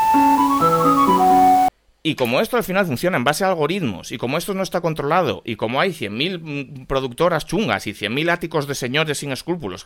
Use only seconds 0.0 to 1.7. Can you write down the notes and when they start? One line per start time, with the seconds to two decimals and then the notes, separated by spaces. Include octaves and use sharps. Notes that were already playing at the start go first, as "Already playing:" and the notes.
Already playing: A5
0.14 C#4
0.37 C#4 B5
0.49 C#6
0.60 E3 E6
0.72 E6
0.80 C#6
0.84 C#4 D#6
0.96 C#6
1.07 F#3 B5
1.19 F#5
1.30 C#4